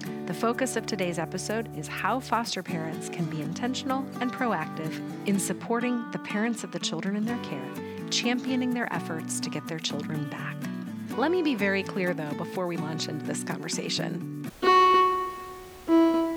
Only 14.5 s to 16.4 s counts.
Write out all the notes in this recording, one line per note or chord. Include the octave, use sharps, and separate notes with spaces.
F#4
E4